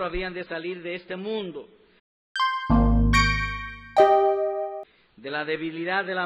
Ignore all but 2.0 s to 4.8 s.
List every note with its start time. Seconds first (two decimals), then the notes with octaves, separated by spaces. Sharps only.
2.36 C6 G6
2.70 G#1 A#3
3.13 C#6 G6 A#6 C#7 D7
3.97 G4 D#5 G5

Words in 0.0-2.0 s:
habían de salir de este mundo,